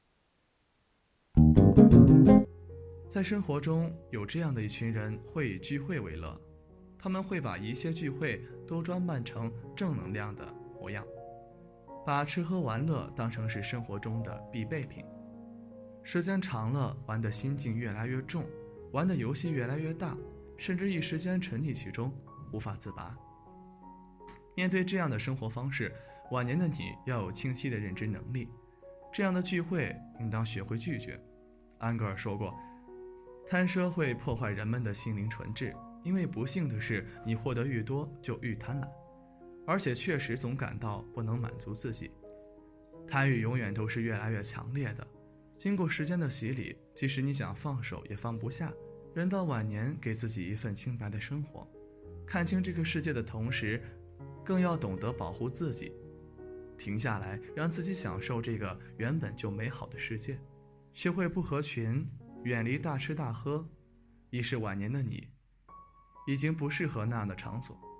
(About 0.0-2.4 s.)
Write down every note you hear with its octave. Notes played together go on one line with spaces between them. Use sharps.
D#2
A1 G2
C#3 G#3 A#3
E2 A#2 C#3
C3 D#3
E1 G#3 A3 C4